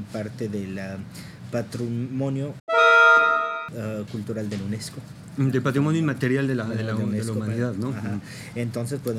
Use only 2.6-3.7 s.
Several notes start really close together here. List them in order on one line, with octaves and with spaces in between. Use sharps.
E5 A#4 D#6